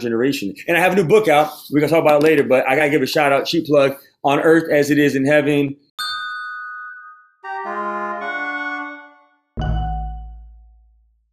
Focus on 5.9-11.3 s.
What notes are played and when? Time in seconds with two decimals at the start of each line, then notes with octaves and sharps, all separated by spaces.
5.99 D#6 F#6 G6
7.44 G4 A#5
7.65 G#3 F4
8.21 D4 F#5 C#6
9.57 A1 D#3 F#5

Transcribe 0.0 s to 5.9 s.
generation. And I have a new book out. We're gonna talk about it later, but I gotta give a shout out, cheap plug, on earth as it is in heaven.